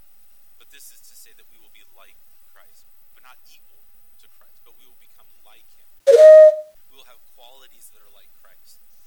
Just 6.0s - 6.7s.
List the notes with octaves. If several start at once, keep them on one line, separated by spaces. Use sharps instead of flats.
C#5
A#4
D#5